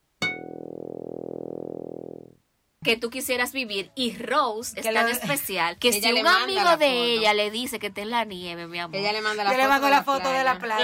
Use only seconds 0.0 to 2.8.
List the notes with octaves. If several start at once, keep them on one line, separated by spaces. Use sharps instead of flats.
E1 F#5